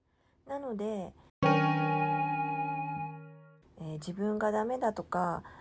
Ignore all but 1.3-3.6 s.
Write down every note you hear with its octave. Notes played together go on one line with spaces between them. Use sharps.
D#3 C#4 D4 A#4 G5 G#5 C#6 D#7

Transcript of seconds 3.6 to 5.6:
えー、自分がダメだとか、